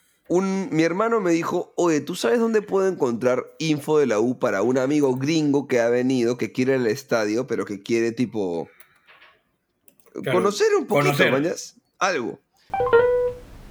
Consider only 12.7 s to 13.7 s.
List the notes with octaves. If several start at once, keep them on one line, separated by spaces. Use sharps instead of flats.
G5
B4
C6
A#4
B4